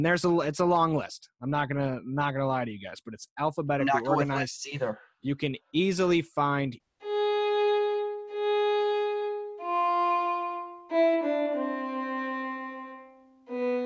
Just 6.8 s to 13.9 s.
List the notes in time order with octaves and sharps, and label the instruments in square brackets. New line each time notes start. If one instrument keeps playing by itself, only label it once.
[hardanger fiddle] G#4
G#4
F4
E4
D4
C4
B3